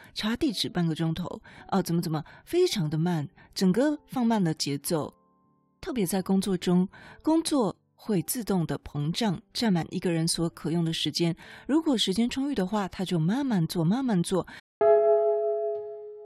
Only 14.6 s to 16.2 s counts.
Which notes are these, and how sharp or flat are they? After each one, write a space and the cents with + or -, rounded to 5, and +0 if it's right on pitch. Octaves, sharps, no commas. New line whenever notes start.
G#4 +20 E5 +25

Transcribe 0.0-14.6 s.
查地址半个钟头，哦，怎么怎么，非常的慢，整个放慢了节奏。特别在工作中，工作会自动的膨胀，占满一个人所可用的时间。如果时间充裕的话，他就慢慢做，慢慢做，